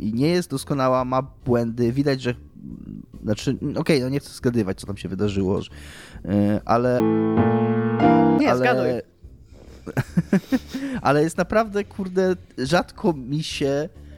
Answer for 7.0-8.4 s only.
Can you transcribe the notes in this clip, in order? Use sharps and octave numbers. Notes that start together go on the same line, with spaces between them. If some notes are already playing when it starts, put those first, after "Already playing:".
Already playing: A2 E3 A3
A#2 A3
G2 E3 A#3 F5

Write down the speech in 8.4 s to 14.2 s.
Nie, ale... ale jest naprawdę, kurde, rzadko mi się